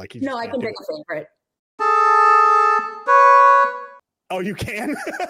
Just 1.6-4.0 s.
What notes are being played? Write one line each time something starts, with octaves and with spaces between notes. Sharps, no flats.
G#4 A4 A5
B4 C#5